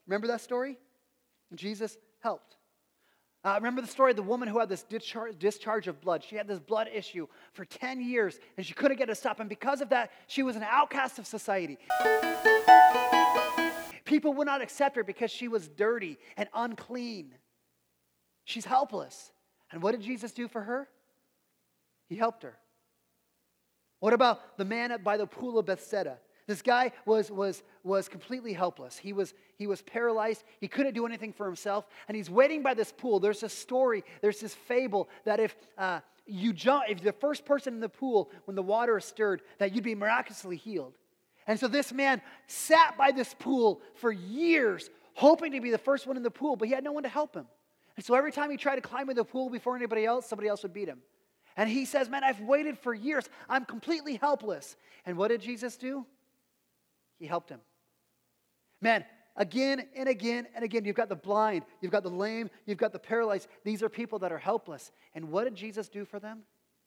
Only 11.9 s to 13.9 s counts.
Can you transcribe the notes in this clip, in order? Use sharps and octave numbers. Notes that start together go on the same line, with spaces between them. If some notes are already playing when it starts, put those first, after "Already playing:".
Already playing: D#5 F#5
C#5
A4
E4
A4 C#5
E4 F#5 A5
B4 D#5
E4 G#5 B5
B4 D#5
E4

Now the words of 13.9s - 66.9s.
People would not accept her because she was dirty and unclean. She's helpless. And what did Jesus do for her? He helped her. What about the man by the pool of Bethesda? This guy was, was, was completely helpless. He was, he was paralyzed. He couldn't do anything for himself. And he's waiting by this pool. There's a story, there's this fable that if uh, you jump, if the first person in the pool when the water is stirred, that you'd be miraculously healed. And so this man sat by this pool for years, hoping to be the first one in the pool, but he had no one to help him. And so every time he tried to climb in the pool before anybody else, somebody else would beat him. And he says, Man, I've waited for years. I'm completely helpless. And what did Jesus do? He helped him. Man, again and again and again, you've got the blind, you've got the lame, you've got the paralyzed. These are people that are helpless. And what did Jesus do for them?